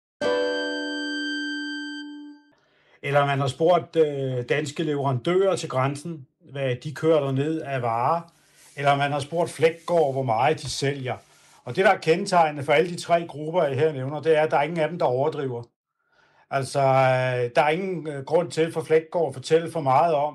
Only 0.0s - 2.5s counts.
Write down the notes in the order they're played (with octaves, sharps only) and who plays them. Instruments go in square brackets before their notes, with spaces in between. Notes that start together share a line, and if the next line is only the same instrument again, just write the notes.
[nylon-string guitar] D4 F#4 E5 [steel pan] B4 D5 [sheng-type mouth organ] G6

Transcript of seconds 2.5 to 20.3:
eller man har spurgt øh, danske leverandører til grænsen, hvad de kører derned af varer. Eller man har spurgt Flækgaard, hvor meget de sælger. Og det, der er kendetegnende for alle de tre grupper, jeg her nævner, det er, at der er ingen af dem, der overdriver. Altså, øh, der er ingen øh, grund til for Flækgaard at fortælle for meget om,